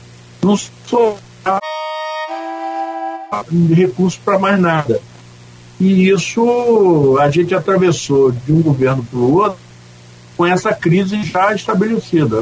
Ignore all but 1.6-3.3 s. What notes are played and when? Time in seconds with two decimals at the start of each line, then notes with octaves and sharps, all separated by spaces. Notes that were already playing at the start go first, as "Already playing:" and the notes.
1.62 D#5 A#5 C#6
2.29 E4 G5